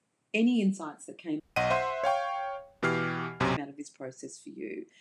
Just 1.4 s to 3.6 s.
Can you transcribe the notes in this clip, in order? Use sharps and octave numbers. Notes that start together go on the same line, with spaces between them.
B1 D#5 F#5 D#7
C5 E5 F#5 C6
C#5 F5 G5 C#6
B2 E3 G4 F6 C7
B1 F#2 C3